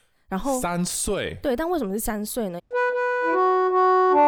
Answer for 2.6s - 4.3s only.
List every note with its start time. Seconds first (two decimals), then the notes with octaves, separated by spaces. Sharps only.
2.73 B4
2.93 B4
3.24 E4
3.32 F#4
3.71 F#4
4.11 D4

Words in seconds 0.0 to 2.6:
然后嗯三岁，对，但为什么是三岁呢？